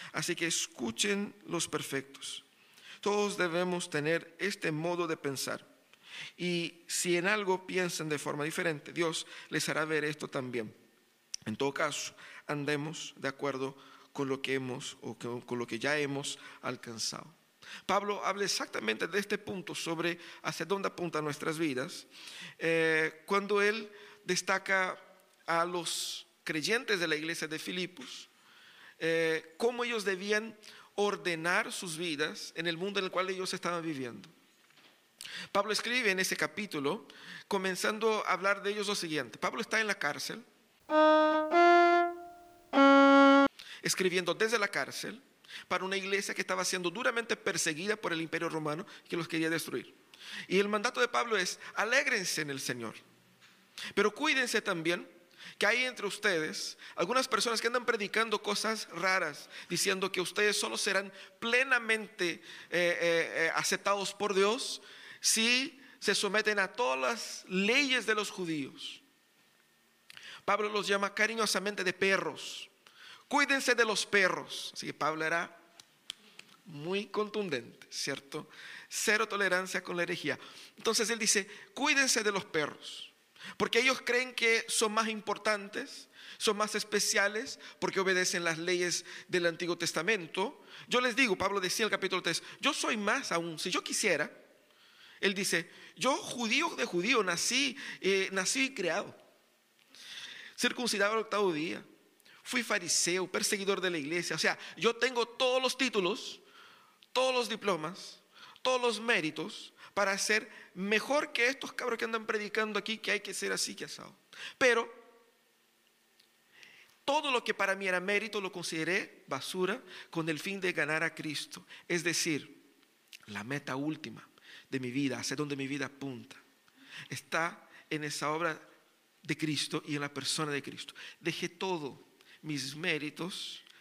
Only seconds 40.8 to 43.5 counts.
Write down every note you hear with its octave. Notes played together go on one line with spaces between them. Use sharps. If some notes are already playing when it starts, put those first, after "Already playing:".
D#4
F4
C#4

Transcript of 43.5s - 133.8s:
escribiendo desde la cárcel para una iglesia que estaba siendo duramente perseguida por el imperio romano que los quería destruir. Y el mandato de Pablo es, alégrense en el Señor, pero cuídense también que hay entre ustedes algunas personas que andan predicando cosas raras, diciendo que ustedes solo serán plenamente eh, eh, eh, aceptados por Dios si se someten a todas las leyes de los judíos. Pablo los llama cariñosamente de perros. Cuídense de los perros. Así que Pablo era muy contundente, ¿cierto? Cero tolerancia con la herejía. Entonces él dice, cuídense de los perros, porque ellos creen que son más importantes, son más especiales, porque obedecen las leyes del Antiguo Testamento. Yo les digo, Pablo decía en el capítulo 3, yo soy más aún, si yo quisiera, él dice, yo judío de judío, nací, eh, nací y creado, circuncidado al octavo día, fui fariseo, perseguidor de la iglesia, o sea, yo tengo todos los títulos, todos los diplomas, todos los méritos para ser mejor que estos cabros que andan predicando aquí que hay que ser así que asado. Pero todo lo que para mí era mérito lo consideré basura con el fin de ganar a Cristo. Es decir, la meta última de mi vida, hacia donde mi vida apunta, está en esa obra de Cristo y en la persona de Cristo. Dejé todo, mis méritos